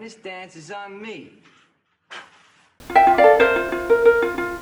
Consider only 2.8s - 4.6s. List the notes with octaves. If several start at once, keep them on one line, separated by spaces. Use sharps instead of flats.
F4
E5 G5
F4
D5 F5
A4
A#4 C5 E5
F4
F4
A#4
A#4
F4
F4